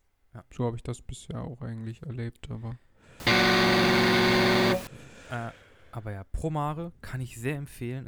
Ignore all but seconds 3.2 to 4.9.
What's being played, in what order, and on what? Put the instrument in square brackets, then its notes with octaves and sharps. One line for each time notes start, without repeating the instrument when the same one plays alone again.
[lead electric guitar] A#2 F#3